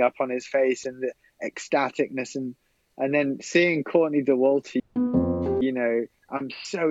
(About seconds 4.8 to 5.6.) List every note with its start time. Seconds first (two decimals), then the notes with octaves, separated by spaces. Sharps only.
4.96 B3
5.14 F2
5.46 G4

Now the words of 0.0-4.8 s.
up on his face and the ecstaticness and and then seeing Courtney Dauwalter,